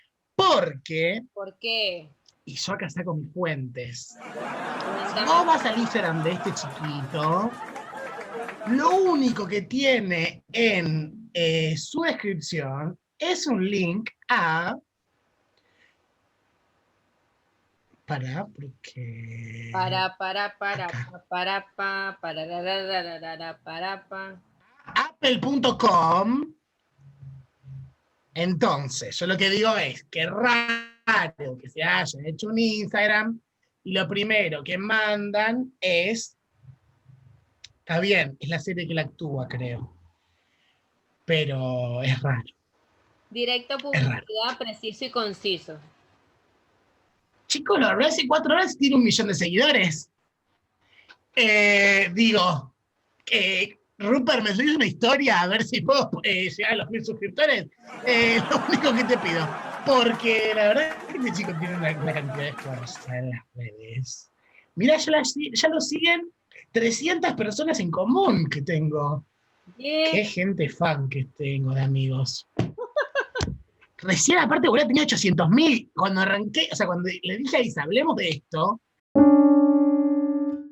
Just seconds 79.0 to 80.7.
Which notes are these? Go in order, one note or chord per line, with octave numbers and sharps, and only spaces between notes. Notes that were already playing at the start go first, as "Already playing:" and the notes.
C#4 D4